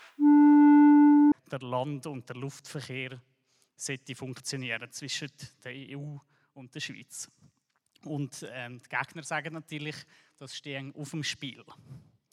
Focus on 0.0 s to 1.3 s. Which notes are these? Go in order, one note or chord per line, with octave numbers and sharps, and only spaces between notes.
D4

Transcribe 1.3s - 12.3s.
der Land- und der Luftverkehr sollte funktionieren zwischen der EU und der Schweiz. Und ähm, die Gegner sagen natürlich, das steht auf dem Spiel.